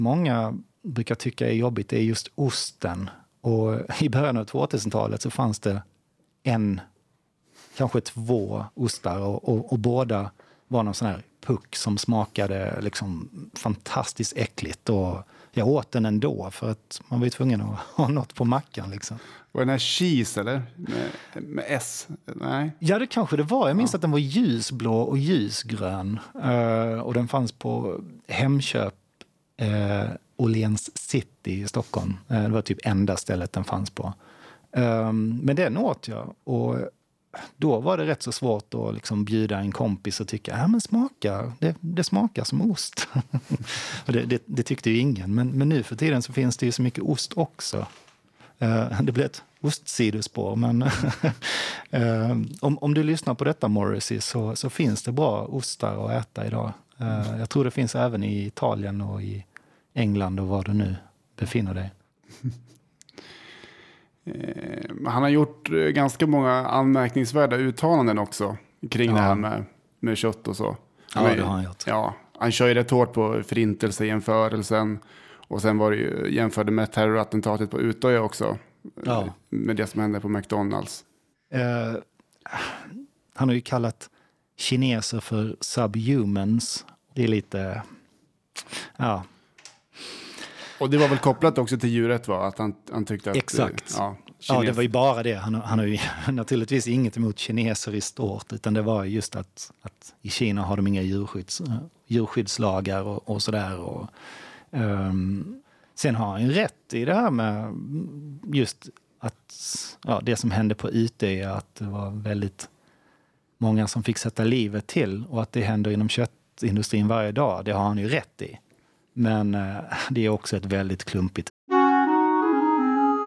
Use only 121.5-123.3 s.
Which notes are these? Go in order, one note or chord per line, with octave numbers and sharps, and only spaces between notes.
C#4 F#4
D#4 F#4
E4 G#4
C#4
D#4
C4
C#4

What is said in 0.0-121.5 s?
många brukar tycka är jobbigt är just osten. Och I början av 2000-talet så fanns det en, kanske två ostar och, och, och båda var någon sån här puck som smakade liksom fantastiskt äckligt. Och jag åt den ändå för att man var ju tvungen att ha något på mackan. Liksom. Var den här cheese eller? Med, med S? Nej. Ja, det kanske det var. Jag minns ja. att den var ljusblå och ljusgrön. Uh, och den fanns på Hemköp uh, Åhléns City i Stockholm. Eh, det var typ enda stället den fanns på. Ehm, men den åt jag. Och då var det rätt så svårt att liksom bjuda en kompis och tycka ja, men smaka, det, det smakar som ost. och det, det, det, tyckte ju ingen. Men, men nu för tiden så finns det ju så mycket ost också. Eh, det blir ett ostsidospår, men ehm, om, om du lyssnar på detta Morrissey så, så finns det bra ostar att äta idag. Eh, jag tror det finns även i Italien och i England och var du nu befinner dig. Eh, han har gjort eh, ganska många anmärkningsvärda uttalanden också kring ja. det här med, med kött och så. Ja, Men, det har han gjort. Ja, han kör ju rätt hårt på förintelsejämförelsen. Och sen var det ju, jämförde med terrorattentatet på Utöja också. Ja. Med det som hände på McDonalds. Uh, han har ju kallat kineser för subhumans. Det är lite... Ja, och det var väl kopplat också till djuret va? Att han, han tyckte att... Exakt. Ja, ja, det var ju bara det. Han, han har ju naturligtvis inget emot kineser i stort, utan det var just att, att i Kina har de inga djurskydds, djurskyddslagar och, och sådär. Och, um, sen har han ju rätt i det här med just att ja, det som hände på är att det var väldigt många som fick sätta livet till och att det händer inom köttindustrin varje dag. Det har han ju rätt i. Men eh, det är också ett väldigt klumpigt